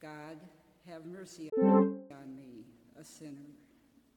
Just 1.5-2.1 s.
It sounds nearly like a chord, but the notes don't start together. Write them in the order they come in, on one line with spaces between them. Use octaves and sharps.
A4 C4 G3 C#4 C5